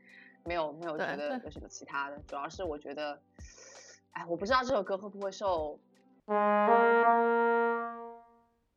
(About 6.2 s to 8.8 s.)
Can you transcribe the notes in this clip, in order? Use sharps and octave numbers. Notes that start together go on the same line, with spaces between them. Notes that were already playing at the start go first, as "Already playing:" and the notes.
G#3
A#3
A#3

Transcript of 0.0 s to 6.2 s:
没有没有觉得有什么其他的，主要是我觉得，哎，我不知道这首歌会不会受